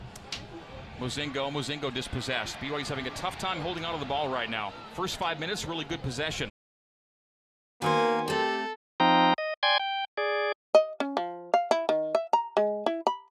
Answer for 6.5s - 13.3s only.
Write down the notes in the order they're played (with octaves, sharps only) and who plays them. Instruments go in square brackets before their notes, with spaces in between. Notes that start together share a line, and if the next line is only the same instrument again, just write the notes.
[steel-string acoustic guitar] D#3 B3 C5 [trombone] A#3 [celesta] F#4 A#4 C6 [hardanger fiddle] G#5
[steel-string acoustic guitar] A3 C4 [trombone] G4 [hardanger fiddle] A4
[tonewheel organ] F3 C4 D#4 G5 A#5
D#5
D5 G5 G#5 C6 G#6
G5
G#4 D5
[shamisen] D#5
C#4
F3
F5
E4
D#3
E5
A#5
G#3
E4
B5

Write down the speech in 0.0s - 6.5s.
Mozingo, Mozingo dispossessed. BYU's having a tough time holding onto the ball right now. First five minutes, really good possession.